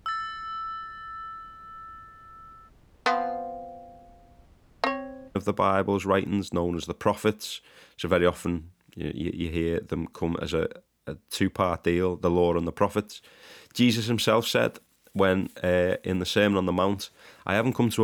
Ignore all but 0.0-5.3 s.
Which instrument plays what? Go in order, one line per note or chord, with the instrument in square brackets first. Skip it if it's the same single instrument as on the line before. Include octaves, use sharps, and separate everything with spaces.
[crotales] E6 A6
[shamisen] F3 B3 C4
C4 C#5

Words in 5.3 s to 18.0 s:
of the Bible's writings known as the prophets. So, very often you, you hear them come as a, a two part deal the law and the prophets. Jesus himself said, when uh, in the Sermon on the Mount, I haven't come to